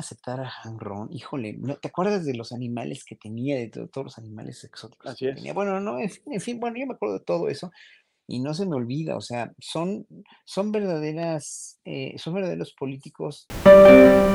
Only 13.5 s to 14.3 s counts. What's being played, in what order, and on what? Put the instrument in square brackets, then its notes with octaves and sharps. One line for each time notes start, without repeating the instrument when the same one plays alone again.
[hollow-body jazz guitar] G3 [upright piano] D5
[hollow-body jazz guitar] C4 G4
G3